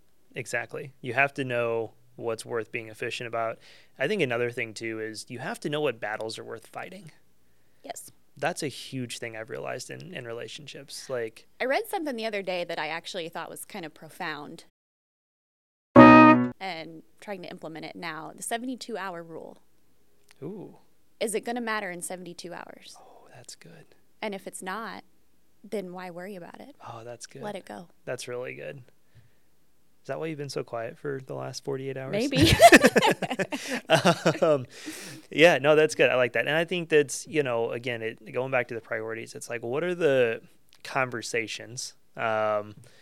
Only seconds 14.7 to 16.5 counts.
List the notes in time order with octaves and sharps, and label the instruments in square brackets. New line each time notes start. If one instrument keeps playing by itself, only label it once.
[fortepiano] B2 C#5 [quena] D#4